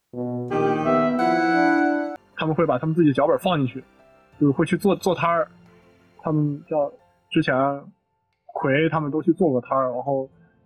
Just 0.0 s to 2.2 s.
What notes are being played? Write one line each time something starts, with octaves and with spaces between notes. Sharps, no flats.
B2
A#1 D#3 G4
B3 E5
F3 E4 F#5
D4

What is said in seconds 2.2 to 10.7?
他们会把他们自己脚本放进去，就是会去做做摊儿，他们叫之前葵他们都去做过摊儿，然后